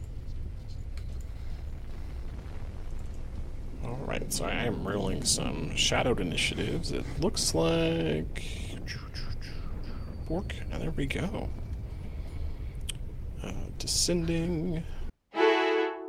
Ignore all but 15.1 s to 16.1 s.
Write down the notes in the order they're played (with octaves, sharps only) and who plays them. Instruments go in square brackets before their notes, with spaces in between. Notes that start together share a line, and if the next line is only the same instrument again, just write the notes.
[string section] E4 F#4 G#4 A4